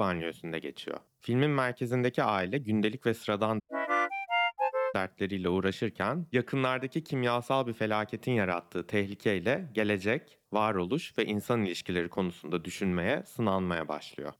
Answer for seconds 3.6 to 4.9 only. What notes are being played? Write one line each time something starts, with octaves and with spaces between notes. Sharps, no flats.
C#4 E4 B4 D#5
D4 F4 B4 D6
G5
F5 A#5
C5 G#5 A5
A4 C5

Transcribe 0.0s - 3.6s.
banyosunda geçiyor. Filmin merkezindeki aile gündelik ve sıradan